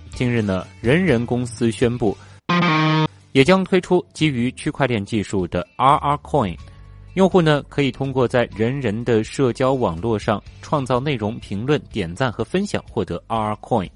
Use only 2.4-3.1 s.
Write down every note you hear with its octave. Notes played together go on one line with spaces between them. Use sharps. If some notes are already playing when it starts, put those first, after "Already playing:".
F3
F3
D#3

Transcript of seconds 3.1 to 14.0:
也将推出基于区块链技术的 RR Coin，用户呢可以通过在人人的社交网络上创造内容、评论、点赞和分享，获得 R Coin。